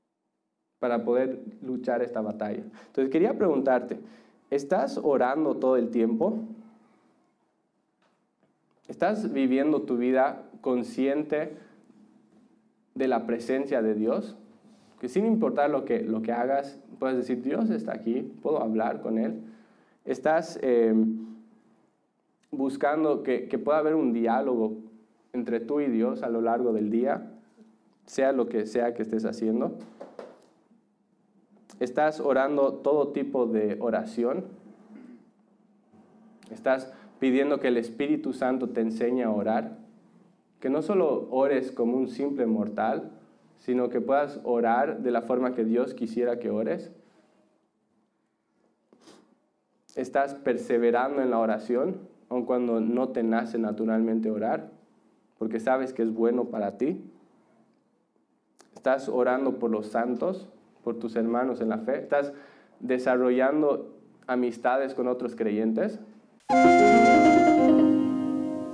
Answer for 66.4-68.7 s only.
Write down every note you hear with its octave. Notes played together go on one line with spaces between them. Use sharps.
C4 F5 G#5
F4
G#3
A#3
C4
D#4
D#4
F4
D#4
C4
D#4
D#4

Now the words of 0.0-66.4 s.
para poder luchar esta batalla. Entonces quería preguntarte, ¿estás orando todo el tiempo? ¿Estás viviendo tu vida consciente de la presencia de Dios? Que sin importar lo que, lo que hagas, puedes decir, Dios está aquí, puedo hablar con Él. ¿Estás eh, buscando que, que pueda haber un diálogo entre tú y Dios a lo largo del día, sea lo que sea que estés haciendo? ¿Estás orando todo tipo de oración? ¿Estás pidiendo que el Espíritu Santo te enseñe a orar? Que no solo ores como un simple mortal, sino que puedas orar de la forma que Dios quisiera que ores. ¿Estás perseverando en la oración, aun cuando no te nace naturalmente orar, porque sabes que es bueno para ti? ¿Estás orando por los santos? Por tus hermanos en la fe? ¿Estás desarrollando amistades con otros creyentes